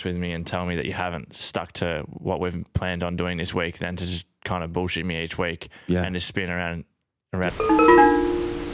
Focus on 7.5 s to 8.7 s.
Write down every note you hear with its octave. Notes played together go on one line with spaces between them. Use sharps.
A4
D#4
A#4
F4
D4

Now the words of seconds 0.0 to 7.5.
with me and tell me that you haven't stuck to what we've planned on doing this week than to just kind of bullshit me each week Yeah. and just spin around around